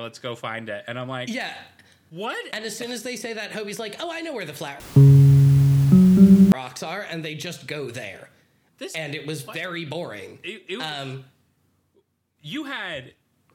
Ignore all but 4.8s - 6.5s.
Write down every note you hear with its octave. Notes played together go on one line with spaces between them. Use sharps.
C#3
F#3
G3